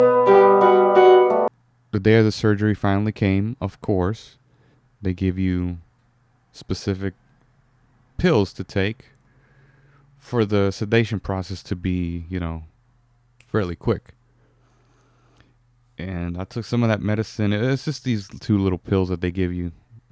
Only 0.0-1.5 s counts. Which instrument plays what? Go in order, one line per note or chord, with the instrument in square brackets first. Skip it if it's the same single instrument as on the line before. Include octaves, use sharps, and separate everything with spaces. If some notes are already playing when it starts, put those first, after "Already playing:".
Already playing: [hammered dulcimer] B2 B3
[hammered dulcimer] G3 [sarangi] G4
[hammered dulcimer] G3 [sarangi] F#4
[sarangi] F#4 [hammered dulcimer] G4
[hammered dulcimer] A3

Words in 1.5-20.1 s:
the day of the surgery finally came, of course. They give you specific pills to take for the sedation process to be, you know, fairly quick. And I took some of that medicine. It's just these two little pills that they give you